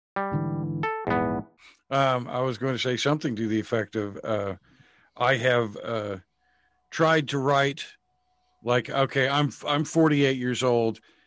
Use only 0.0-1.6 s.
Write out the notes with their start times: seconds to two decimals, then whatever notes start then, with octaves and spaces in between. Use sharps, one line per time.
0.16 G3
0.32 G#2 D3 E3
0.83 A4
1.07 A#1 E2 G#2 B3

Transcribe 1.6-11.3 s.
Um, I was going to say something to the effect of uh, I have uh, tried to write like okay, I'm I'm 48 years old.